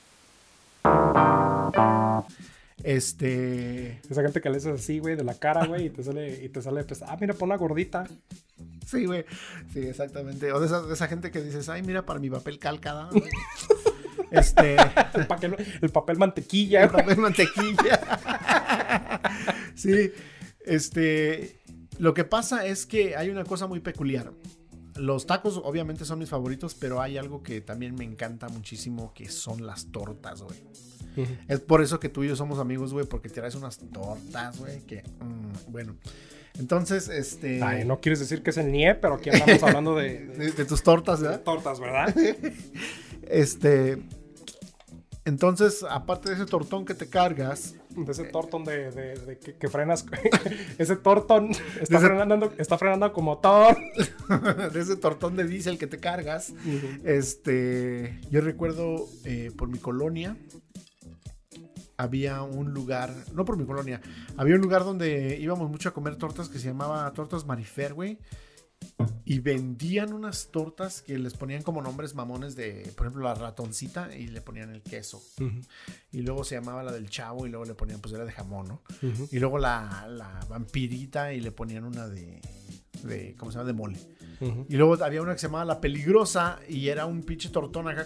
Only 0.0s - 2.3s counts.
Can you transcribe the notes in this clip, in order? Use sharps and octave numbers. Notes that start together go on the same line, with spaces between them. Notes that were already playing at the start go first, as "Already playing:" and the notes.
D2 D#3 E3
G2 C3 D#3 G3 G5
A2 G3 D5